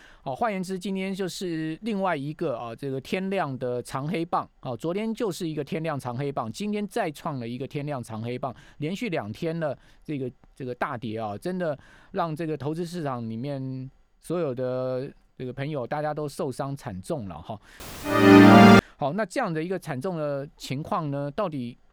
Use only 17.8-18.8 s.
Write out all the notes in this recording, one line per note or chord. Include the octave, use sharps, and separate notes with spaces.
A2 G3 D4 D#5
A2 G3 A#3 F5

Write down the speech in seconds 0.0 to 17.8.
哦。换言之，今天就是另外一个啊，这个天量的长黑棒哦。昨天就是一个天量长黑棒，今天再创了一个天量长黑棒，连续两天的这个这个大跌啊，真的让这个投资市场里面所有的这个朋友大家都受伤惨重了哈。